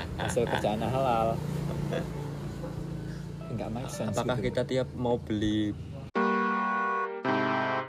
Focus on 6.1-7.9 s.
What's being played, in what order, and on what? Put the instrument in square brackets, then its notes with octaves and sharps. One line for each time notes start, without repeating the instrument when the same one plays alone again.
[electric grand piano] G3 A#3 [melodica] F#4 B4
[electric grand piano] G#2 C3 [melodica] A3 E4 G5